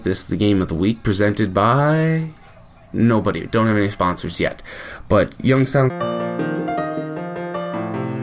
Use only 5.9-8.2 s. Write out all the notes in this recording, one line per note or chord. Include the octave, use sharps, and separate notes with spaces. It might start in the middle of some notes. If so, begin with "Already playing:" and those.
Already playing: F3
A#2 D5
F3
D#3
D#3
F5
D#3 D#5
D#3
F3
F3
F3 D5
A2
C3